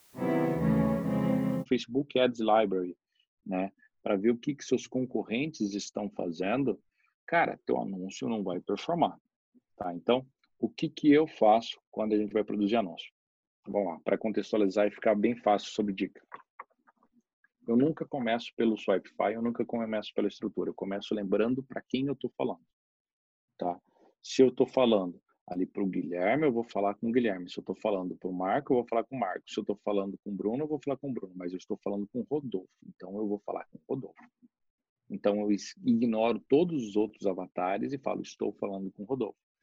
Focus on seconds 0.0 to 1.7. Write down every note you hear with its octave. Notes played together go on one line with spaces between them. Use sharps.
C3 D#3 F#3 B3 E4
D#2 C#3 E3 A3 C#4
F2 C#3 E3 G#3 C4